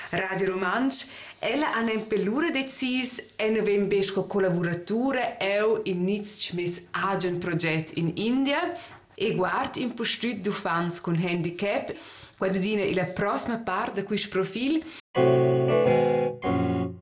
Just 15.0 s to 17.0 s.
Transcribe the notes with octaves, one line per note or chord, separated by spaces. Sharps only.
A2 C3 F#3 F#4 C5 B5
E3 A3 D4
G#2 B2 D#3 G#3
A#1 F#2 F#3 C6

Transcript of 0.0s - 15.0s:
Radio Romansch. Ella ha un pelura decis e ne vem besco collaboratura e inizio mes agent progetto in India e guarda in postut du fans con handicap. Quando dina la prossima parte di questo profilo